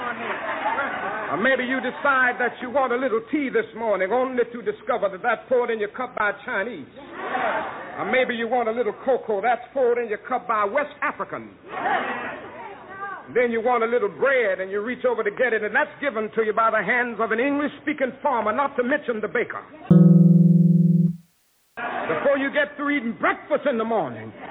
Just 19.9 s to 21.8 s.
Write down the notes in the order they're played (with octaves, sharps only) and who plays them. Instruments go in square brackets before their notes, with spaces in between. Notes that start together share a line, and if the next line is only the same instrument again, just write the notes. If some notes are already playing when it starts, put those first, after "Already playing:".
[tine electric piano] E3 F#3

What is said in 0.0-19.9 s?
Or maybe you decide that you want a little tea this morning only to discover that that's poured in your cup by Chinese. Or maybe you want a little cocoa that's poured in your cup by West African. Then you want a little bread and you reach over to get it and that's given to you by the hands of an English-speaking farmer, not to mention the baker.